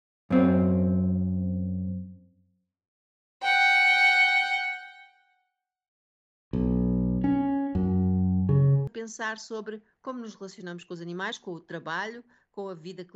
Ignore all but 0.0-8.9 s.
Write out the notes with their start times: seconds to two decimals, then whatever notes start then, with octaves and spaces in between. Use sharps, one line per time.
0.30 F#2 C4
3.42 F#5 G5
6.53 B1
7.24 C#4
7.75 F#2
8.49 C#3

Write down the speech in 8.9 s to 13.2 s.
pensar sobre como nos relacionamos com os animais, com o trabalho, com a vida que